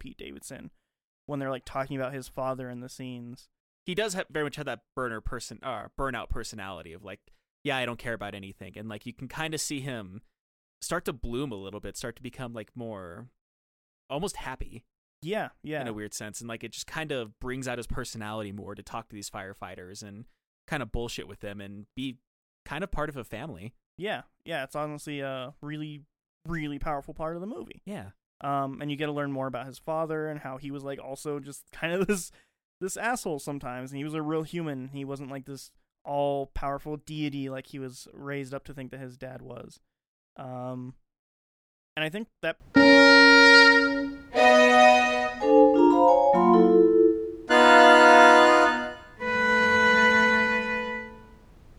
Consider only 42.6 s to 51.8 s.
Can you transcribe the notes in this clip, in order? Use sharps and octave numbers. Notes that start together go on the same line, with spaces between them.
C#4 A#4
B3 D#5
D4 A4 C5 G#5
D4 F4 G#4 A#5
C5 F5 A#5 B5
C#5 G#5
F#3 A#3 F4 F5 B5 C6
E4 F4 A4
B3 D#4 F4 F5 F#6
A3 B4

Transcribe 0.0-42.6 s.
Pete Davidson when they're like talking about his father in the scenes. He does have very much have that burner person uh burnout personality of like yeah i don't care about anything and like you can kind of see him start to bloom a little bit start to become like more almost happy Yeah, yeah. in a weird sense, and like it just kind of brings out his personality more to talk to these firefighters and kind of bullshit with them and be kind of part of a family. Yeah, yeah. It's honestly a really, really powerful part of the movie. Yeah, Um, and you get to learn more about his father and how he was like also just kind of this this asshole sometimes, and he was a real human. He wasn't like this all powerful deity like he was raised up to think that his dad was. Um, and I think that